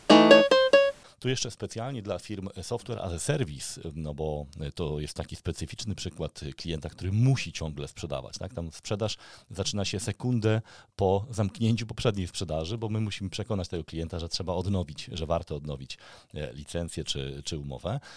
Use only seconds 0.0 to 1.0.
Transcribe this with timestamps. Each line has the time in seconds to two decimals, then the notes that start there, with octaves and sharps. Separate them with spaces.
0.10 E3 A3 D#4
0.31 C#5
0.51 C5
0.73 C#5